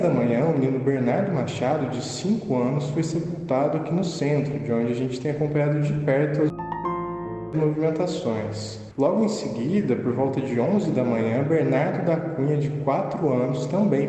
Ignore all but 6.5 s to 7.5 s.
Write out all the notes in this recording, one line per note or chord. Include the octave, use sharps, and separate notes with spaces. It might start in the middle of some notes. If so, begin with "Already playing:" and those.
Already playing: A1 F3 D#6
A5
A#5
F3 C6
A2